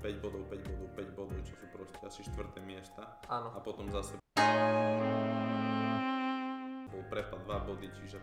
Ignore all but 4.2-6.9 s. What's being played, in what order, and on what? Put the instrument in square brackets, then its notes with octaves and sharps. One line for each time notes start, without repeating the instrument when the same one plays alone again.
[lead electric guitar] A2 [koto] D#4 G#4 [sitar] F4 C#5 D#5 [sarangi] G#5
[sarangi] C4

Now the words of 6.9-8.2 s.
bol prepad 2 body, čiže